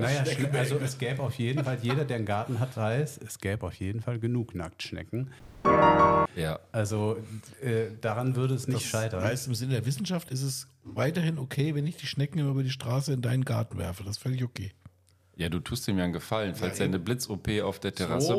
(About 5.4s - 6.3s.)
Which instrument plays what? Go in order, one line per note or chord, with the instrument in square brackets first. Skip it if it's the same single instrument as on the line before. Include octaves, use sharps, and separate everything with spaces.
[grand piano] F2 D#3 G3 C#6
A#5
C#6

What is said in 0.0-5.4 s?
Naja, Schnecken- Schne- also es gäbe auf jeden Fall, jeder, der einen Garten hat, weiß, es gäbe auf jeden Fall genug Nacktschnecken.